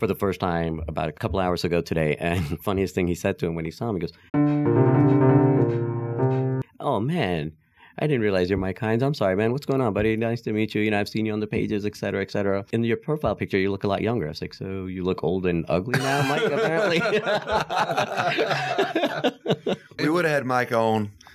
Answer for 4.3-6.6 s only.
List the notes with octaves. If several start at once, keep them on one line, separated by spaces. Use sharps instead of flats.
D3
A#2
C3
C3
D3
C3
D3
C3
D3
C3
A#2
C3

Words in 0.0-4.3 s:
for the first time about a couple hours ago today. And funniest thing he said to him when he saw him, he goes,